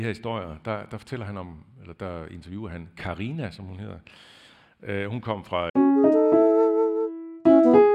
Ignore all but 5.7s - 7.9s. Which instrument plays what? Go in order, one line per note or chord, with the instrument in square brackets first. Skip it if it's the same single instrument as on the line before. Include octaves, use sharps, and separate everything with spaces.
[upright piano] C#4 [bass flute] F#4
[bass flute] G#4
[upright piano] D#4
[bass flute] A4
[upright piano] E4
[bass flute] C#4 [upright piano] E4
[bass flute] B3
[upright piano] G#4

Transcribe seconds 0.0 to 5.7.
her historier, der, der fortæller han om, eller der interviewer han Karina, som hun hedder. Øh, hun kom fra